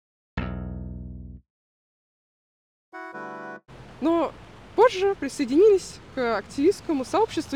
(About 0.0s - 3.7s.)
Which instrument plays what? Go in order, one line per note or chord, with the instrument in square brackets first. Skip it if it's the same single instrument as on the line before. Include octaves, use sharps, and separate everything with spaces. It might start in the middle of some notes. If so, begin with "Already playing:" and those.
[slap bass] B1 E2
[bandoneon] E4 F#4 F#5
D3 G3 A3 E4 F#4 B4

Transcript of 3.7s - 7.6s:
но позже присоединились к активистскому сообществу